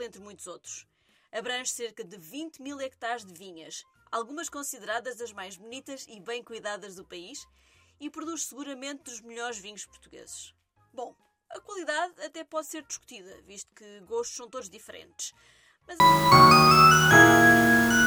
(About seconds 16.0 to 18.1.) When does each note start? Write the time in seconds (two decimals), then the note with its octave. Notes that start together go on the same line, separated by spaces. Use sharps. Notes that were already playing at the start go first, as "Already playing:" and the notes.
Already playing: F#2 D#3 G#3 C#4 E4 B5
16.32 D#2 D#3 F#3 C#6
16.51 D#6
16.71 E6
16.91 F#6
17.11 A#2 A#3 E4 G#4 G#6
17.90 F#6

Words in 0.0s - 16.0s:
entre muitos outros. Abrange cerca de 20 mil hectares de vinhas, algumas consideradas as mais bonitas e bem cuidadas do país, e produz seguramente dos melhores vinhos portugueses. Bom, a qualidade até pode ser discutida, visto que gostos são todos diferentes. Mas